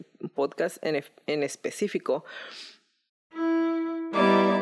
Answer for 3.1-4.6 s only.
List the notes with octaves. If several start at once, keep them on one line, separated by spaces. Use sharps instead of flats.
E4
G3 B3 D#4 E4 D5 D6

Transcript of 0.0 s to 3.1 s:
podcast en, en específico.